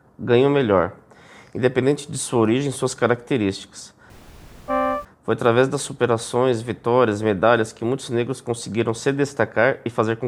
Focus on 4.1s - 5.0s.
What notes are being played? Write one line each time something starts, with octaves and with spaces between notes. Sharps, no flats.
C4 D5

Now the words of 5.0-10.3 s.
Foi através das superações, vitórias, medalhas que muitos negros conseguiram se destacar e fazer com